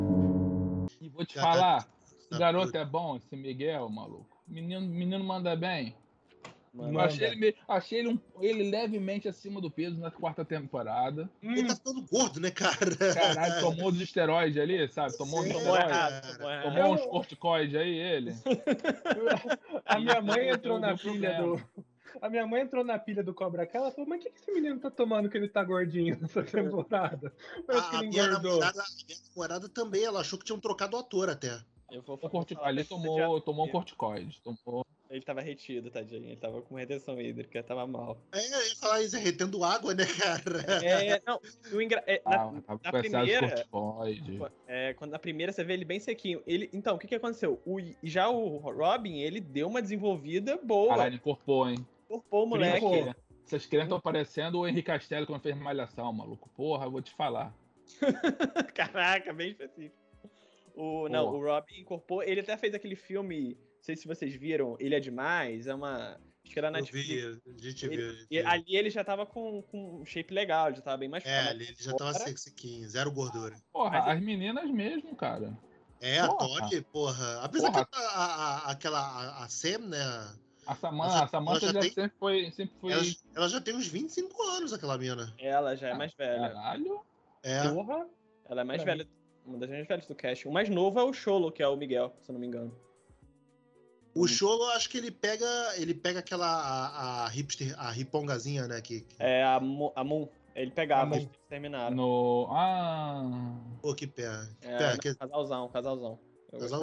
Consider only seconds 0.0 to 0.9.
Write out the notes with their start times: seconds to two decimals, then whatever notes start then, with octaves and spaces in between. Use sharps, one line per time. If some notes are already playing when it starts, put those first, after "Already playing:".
Already playing: G1
0.09 F#2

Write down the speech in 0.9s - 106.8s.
E vou te falar, esse garoto é bom, esse Miguel, maluco. Menino, menino manda bem. Manda. Achei, ele, achei ele, um, ele levemente acima do peso na quarta temporada. Ele hum. tá ficando gordo, né, cara? Caralho, tomou os esteroides ali, sabe? Tomou, Sim, tomou, errado, tomou, tomou uns corticoides aí, ele. A minha mãe entrou na pilha do. A minha mãe entrou na pilha do Cobra Kai, ela falou, mas o que, que esse menino tá tomando que ele tá gordinho nessa temporada? Parece que ele minha namorada, a minha namorada também, ela achou que tinham trocado o ator até. Eu vou. Ali tomou, tomou um corticoide. Tomou... ele tava retido, tadinho. Ele tava com retenção hídrica, tava mal. É, eu ia falar isso, é retendo água, né, cara? É, não, o engra... é, na, Ah, tava na de primeira- é, quando na primeira você vê ele bem sequinho. Ele, então, o que que aconteceu? O, já o Robin, ele deu uma desenvolvida boa. Caralho, incorporou, hein? Incorporou o moleque. Pô, Essas crianças estão parecendo o Henrique Castello quando fez malhação, maluco. Porra, eu vou te falar. Caraca, bem específico. O, não, o Robin incorporou. Ele até fez aquele filme, não sei se vocês viram, Ele é Demais. É uma. Acho que era na vi, a gente viu. a gente E viu. ali ele já tava com, com um shape legal, já tava bem mais É, ali ele já tava sequinho, zero gordura. Porra, Mas- as meninas mesmo, cara. É, a Porra. Todd, porra. Apesar Porra. que a, a- aquela, a, a Sam, né? A Samantha, Ela já- a Samantha já já tem- sempre foi. Sempre foi... Ela, ela já tem uns 25 anos, aquela mina. Ela já é Ah, mais velha. Caralho. É. Porra. Ela é mais Pra velha. Uma das mais velhas do cast. O mais novo é o Cholo, que é o Miguel, se eu não me engano. O Cholo, acho que ele pega. Ele pega aquela. A, a hipster, a ripongazinha, né? Que, que, É a, Mo- a Moon. Ele pegava, eles terminaram. No. Ah. pô, que pé. É, pé não, que, Casalzão, casalzão. Eu gostava.